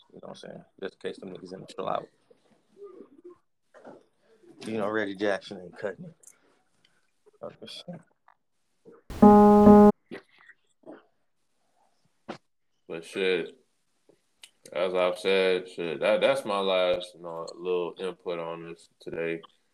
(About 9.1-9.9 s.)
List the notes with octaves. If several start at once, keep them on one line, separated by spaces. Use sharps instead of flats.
G#3
G#3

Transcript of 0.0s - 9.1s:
You know what I'm saying? Just in case them niggas in the chill out. You know, Reggie Jackson ain't cutting it.